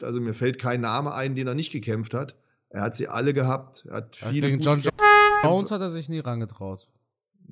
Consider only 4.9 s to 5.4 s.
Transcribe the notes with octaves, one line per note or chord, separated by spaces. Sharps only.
G#4